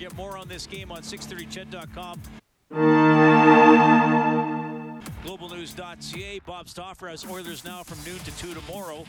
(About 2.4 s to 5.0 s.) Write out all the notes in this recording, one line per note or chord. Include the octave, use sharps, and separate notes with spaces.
D#3 A#3 A5